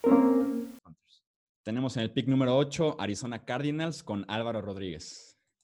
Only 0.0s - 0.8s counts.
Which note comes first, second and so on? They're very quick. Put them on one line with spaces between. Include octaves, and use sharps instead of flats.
A#4 C4 C#4 A#3